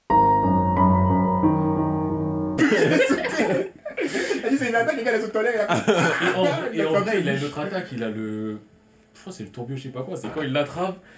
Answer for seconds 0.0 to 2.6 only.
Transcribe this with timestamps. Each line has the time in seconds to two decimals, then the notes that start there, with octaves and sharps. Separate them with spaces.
0.10 G#1 A#5
0.43 F#2
0.77 F#2 B5
1.10 F#2
1.43 D#3
1.76 D#3
2.10 D#3